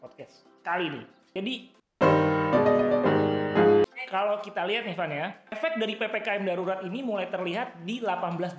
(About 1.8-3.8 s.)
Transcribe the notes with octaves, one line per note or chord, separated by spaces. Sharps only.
G2 D#3 G3 C5
B2 G#3 D5
D#5
D#5
D5
G#2 D#3 G3 C5
G#2 F3 G#3 G#4